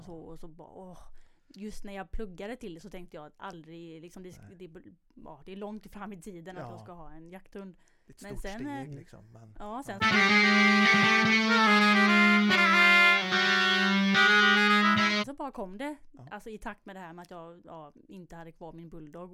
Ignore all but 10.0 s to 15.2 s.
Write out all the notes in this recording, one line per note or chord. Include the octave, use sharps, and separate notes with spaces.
A3 A4
G#3 F#4
G3 G4
G#3 G#4
G4
A3
G#3
A3
A3
A#4
A4
G#3 G#4
G#4
G4
F4
G3 F#4
F4
E4
F4
F#3
G3 F#4
G#3 G4
G#4
G4
G#4
G#4
E4
G#3 E4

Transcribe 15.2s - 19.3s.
så bara kom det. Alltså i takt med det här med att jag ja, inte hade kvar min bulldog